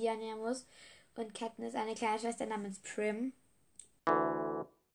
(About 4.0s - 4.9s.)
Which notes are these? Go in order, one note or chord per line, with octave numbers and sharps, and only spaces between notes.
D2 E3